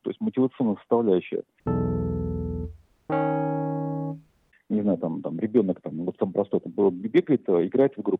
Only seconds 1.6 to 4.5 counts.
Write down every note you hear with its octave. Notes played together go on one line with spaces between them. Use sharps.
B1 E2 A4
D#3 C#4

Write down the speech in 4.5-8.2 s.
не знаю, там, там ребенок, там, вот там простой, там, бегает, э, играет в игру,